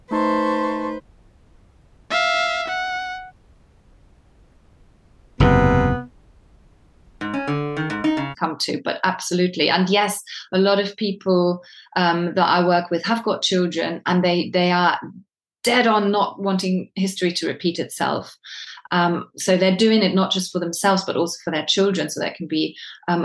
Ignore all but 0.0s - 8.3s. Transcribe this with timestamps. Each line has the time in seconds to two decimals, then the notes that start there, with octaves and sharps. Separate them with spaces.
0.11 A3 D#4 B4 C5 A5 C6 C#6
2.11 E5 F5
2.68 F#5
5.40 F#1 E2 G#2 C3 B3
7.21 G#2
7.34 C#4
7.48 D3
7.77 D#3
7.90 G#2
8.04 D#4
8.17 C#3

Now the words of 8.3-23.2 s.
come to but absolutely. And yes a lot of people um, that i work with have got children and they they are dead on not wanting history to repeat itself. Um, so they're doing it not just for themselves, but also for their children, so that can be um,